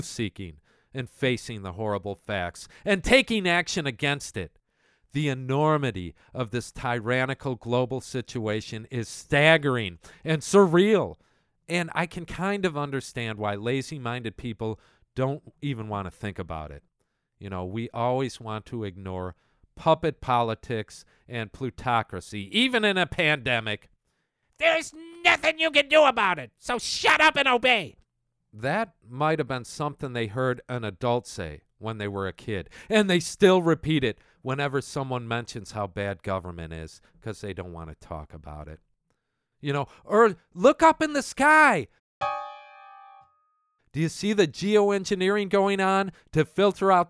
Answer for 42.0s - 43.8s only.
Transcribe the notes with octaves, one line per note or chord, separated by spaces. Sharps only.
D5 G5 G#5 C#6 D#6